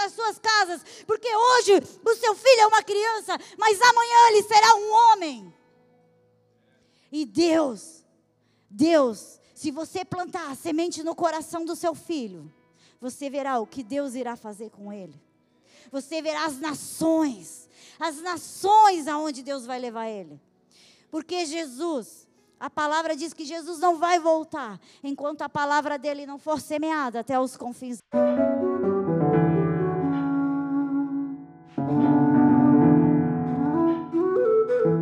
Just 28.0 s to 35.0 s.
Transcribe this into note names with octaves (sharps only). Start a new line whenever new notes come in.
B3 D5
C#4 E5
F#4
G3 G4
E3 B4
D3
E3 A4
G4
F#4
C#4
C#3
D3 D4
B2
C#3
D3
B2
B2
C#3
D3
E3
B3
C#4
D4
E4
E4
F#4
B4
A4
B4
A4
E3